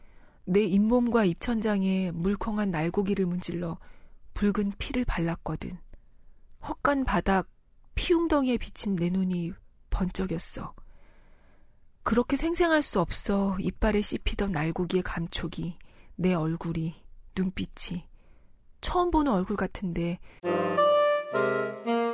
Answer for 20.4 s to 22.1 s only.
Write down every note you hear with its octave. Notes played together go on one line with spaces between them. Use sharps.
G2 F3 D#4 F4
D5
C3 G#3 A#4 E5
A#3